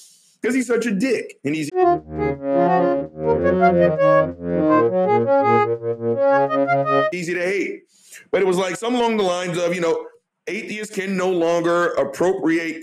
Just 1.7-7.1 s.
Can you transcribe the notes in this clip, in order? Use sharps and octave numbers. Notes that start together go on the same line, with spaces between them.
F#4
D#2 F4
D#2
C#3 G#4
C#3
F3 F4
F#4
C#3
F4
D#2
D#2
F2 A#4
F#3 C#5
F2 F5
D#3 D#5
D#3 C#5
F2
F2
D#3
A#2 C5
F#3
A#2 G#4
C#4
A#2 G#4
A#2
A#2
A#2
C#4
C#3 C#5
C#3 D#5
C#3 F5
C#3 D#5